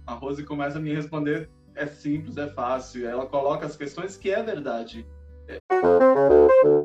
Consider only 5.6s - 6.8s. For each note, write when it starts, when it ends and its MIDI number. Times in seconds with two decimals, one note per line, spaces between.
5.70 5.79 66
5.83 5.98 41
5.99 6.11 60
6.15 6.28 49
6.29 6.48 38
6.48 6.61 72
6.63 6.77 38